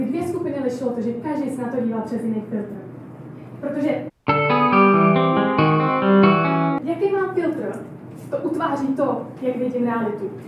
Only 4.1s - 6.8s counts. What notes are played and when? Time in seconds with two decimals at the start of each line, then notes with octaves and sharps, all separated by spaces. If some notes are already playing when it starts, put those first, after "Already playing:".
4.28 D3 A4
4.50 B3 G#4
4.72 G3 G4
4.94 E3
5.16 C4
5.37 G#3
5.58 D#3 F#4
5.80 C4
6.02 G3
6.23 E3 F#4
6.45 C#4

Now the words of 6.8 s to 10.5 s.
jaký mám filtr, to utváří to, jak vidím realitu.